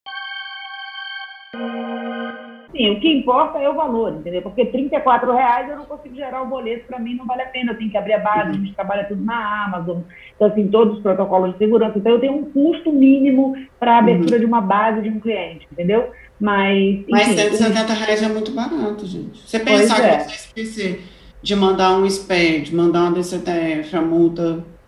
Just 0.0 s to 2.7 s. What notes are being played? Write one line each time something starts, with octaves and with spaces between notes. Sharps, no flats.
G5 C#6 G6
A#3 C5 D#5 F#5 G5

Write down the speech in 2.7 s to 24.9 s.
Sim, o que importa é o valor, entendeu? Porque 34 reais eu não consigo gerar o boleto, para mim não vale a pena, eu tenho que abrir a base, uhum. a gente trabalha tudo na Amazon, então assim, todos os protocolos de segurança, então eu tenho um custo mínimo para a abertura uhum. de uma base de um cliente, entendeu? Mas. Enfim, mas 170 reais é muito barato, gente. Você pensar é. que você esquecer de mandar um SPE, de mandar uma DCTF, a multa.